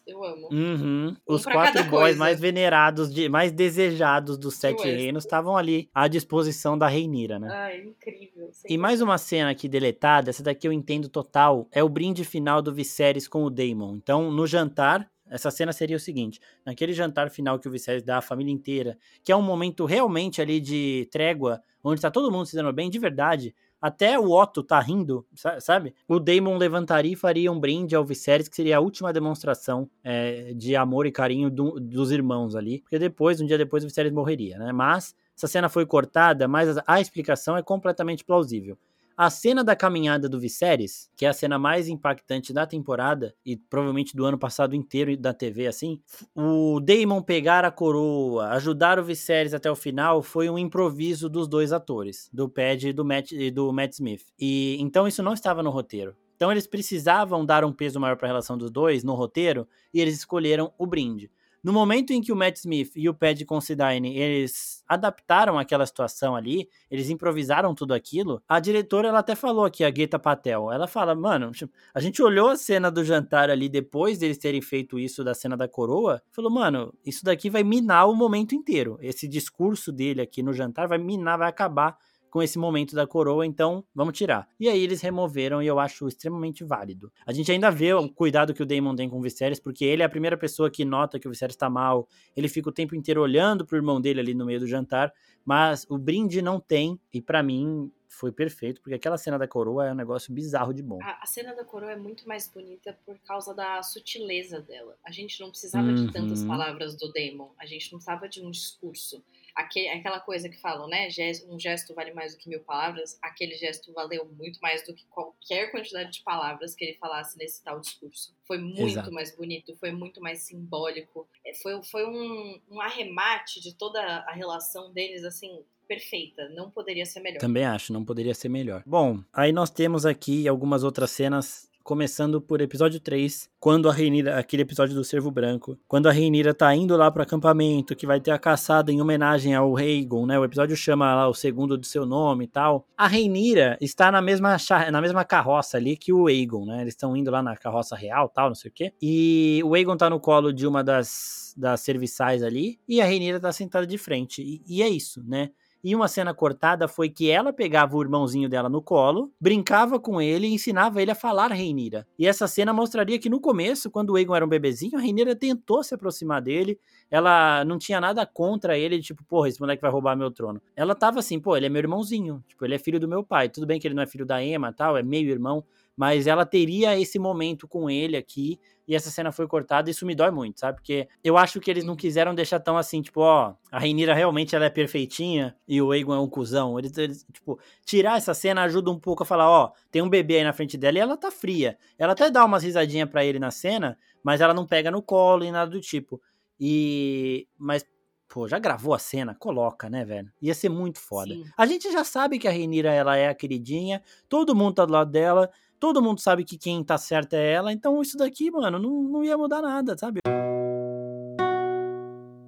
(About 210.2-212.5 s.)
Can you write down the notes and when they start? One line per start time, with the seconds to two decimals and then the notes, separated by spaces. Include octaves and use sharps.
210.25 B2
211.39 F#4